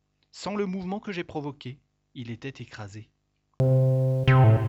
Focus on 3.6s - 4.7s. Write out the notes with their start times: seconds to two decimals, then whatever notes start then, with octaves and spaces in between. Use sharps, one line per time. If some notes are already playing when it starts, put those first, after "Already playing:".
Already playing: C3
4.28 C3
4.44 A2